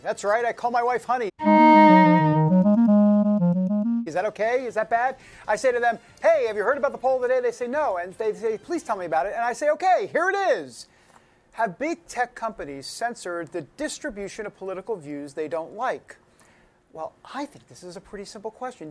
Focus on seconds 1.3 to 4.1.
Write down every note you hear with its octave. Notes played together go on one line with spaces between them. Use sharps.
G#3 D#4
A#3
G#3
F#3
F3
D#3
D#3
F#3
G#3
A#3
G#3
G#3
F3
F#3
G#3
A#3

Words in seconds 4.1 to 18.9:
Is that okay? Is that bad? I say to them, hey, have you heard about the poll of the day? They say no. And they say, please tell me about it. And I say, okay, here it is. Have big tech companies censored the distribution of political views they don't like? Well, I think this is a pretty simple question.